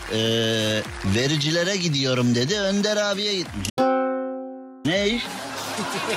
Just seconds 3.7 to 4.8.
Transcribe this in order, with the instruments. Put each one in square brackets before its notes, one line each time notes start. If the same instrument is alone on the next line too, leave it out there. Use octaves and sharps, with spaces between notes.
[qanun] C4 F#4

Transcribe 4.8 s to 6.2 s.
Ne?